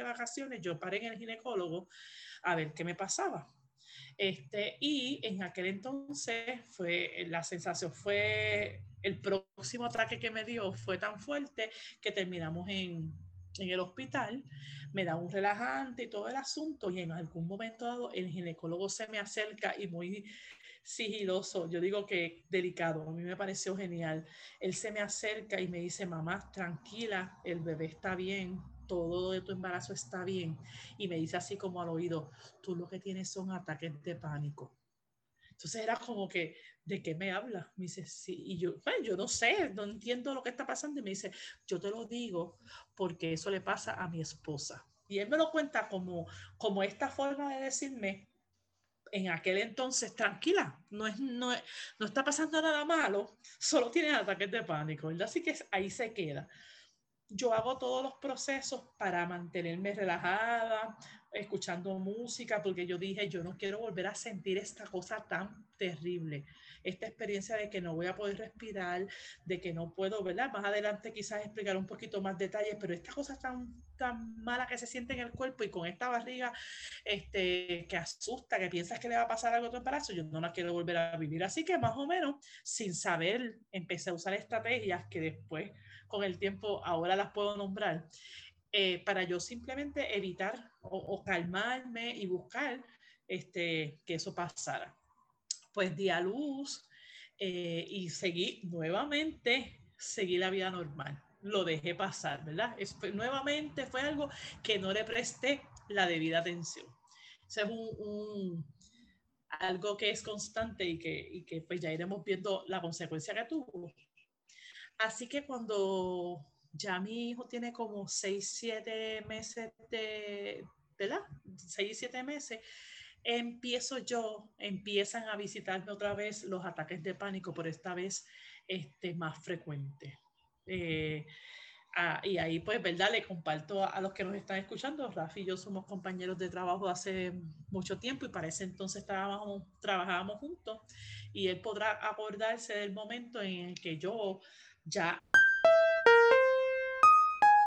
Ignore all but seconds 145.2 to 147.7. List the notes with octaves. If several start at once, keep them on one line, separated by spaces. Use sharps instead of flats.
G6
E5
A#4
C5
D#6
G#5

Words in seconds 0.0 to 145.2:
vacaciones yo paré en el ginecólogo a ver qué me pasaba. Este, y en aquel entonces fue la sensación fue el próximo ataque que me dio fue tan fuerte que terminamos en en el hospital, me da un relajante y todo el asunto y en algún momento dado el ginecólogo se me acerca y muy sigiloso, yo digo que delicado, a mí me pareció genial, él se me acerca y me dice, mamá, tranquila, el bebé está bien, todo de tu embarazo está bien y me dice así como al oído, tú lo que tienes son ataques de pánico. Entonces era como que, ¿de qué me habla? Me dice, sí, y yo, yo no sé, no entiendo lo que está pasando. Y me dice, yo te lo digo porque eso le pasa a mi esposa. Y él me lo cuenta como, como esta forma de decirme, en aquel entonces, tranquila, no, es, no, no está pasando nada malo, solo tiene ataques de pánico, ¿verdad? Así que ahí se queda yo hago todos los procesos para mantenerme relajada, escuchando música, porque yo dije, yo no quiero volver a sentir esta cosa tan terrible, esta experiencia de que no voy a poder respirar, de que no puedo, ¿verdad? Más adelante quizás explicar un poquito más detalles, pero esta cosa tan, tan mala que se siente en el cuerpo y con esta barriga este, que asusta, que piensas que le va a pasar algo a tu embarazo, yo no la quiero volver a vivir. Así que más o menos, sin saber, empecé a usar estrategias que después, con el tiempo, ahora las puedo nombrar eh, para yo simplemente evitar o, calmarme y buscar este, que eso pasara. Pues di a luz eh, y seguí nuevamente, seguí la vida normal. Lo dejé pasar, ¿verdad? nuevamente fue algo que no le presté la debida atención. Es un, algo que es constante y que, y que pues ya iremos viendo la consecuencia que tuvo. Así que cuando ya mi hijo tiene como 6, 7 meses de, ¿verdad? 6, 7 meses. Empiezo yo, empiezan a visitarme otra vez los ataques de pánico, por esta vez este, más frecuente. Eh, ah, y ahí, pues, ¿verdad? Le comparto a, los que nos están escuchando. Rafi y yo somos compañeros de trabajo hace mucho tiempo y para ese entonces trabajábamos, trabajábamos juntos. Y él podrá acordarse del momento en el que yo ya